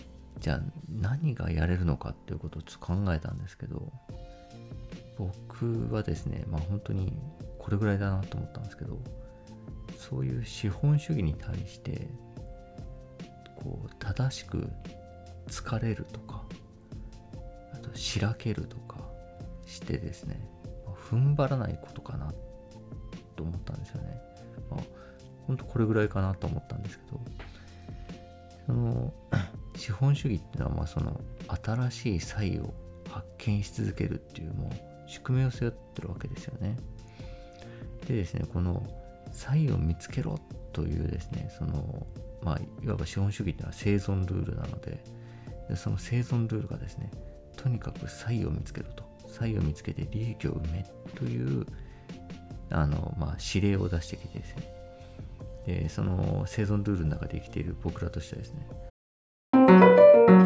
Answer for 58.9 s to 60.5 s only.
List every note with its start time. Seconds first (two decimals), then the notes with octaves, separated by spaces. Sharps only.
59.53 C4
59.68 F#3
59.82 B4
59.98 D5
60.14 A#3
60.28 F#3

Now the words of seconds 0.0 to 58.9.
じゃあ何がやれるのかっていうことをちょっと考えたんですけど僕はですねまあ本当にこれぐらいだなと思ったんですけどそういう資本主義に対してこう正しく疲れるとかあとしらけるとかしてですね踏ん張らないことかなと思ったんですよね。まあ、ほんとこれぐらいかなと思ったんですけどその資本主義っていうのはまあその新しい差異を発見し続けるっていうもう宿命を背負ってるわけですよね。でですね、この差異を見つけろというですね、その、まあ、いわば資本主義っていうのは生存ルールなので、でその生存ルールがですね、とにかく差異を見つけると。差異を見つけて利益を生めという、あの、まあ、指令を出してきてですね、で、その生存ルールの中で生きている僕らとしてはですね、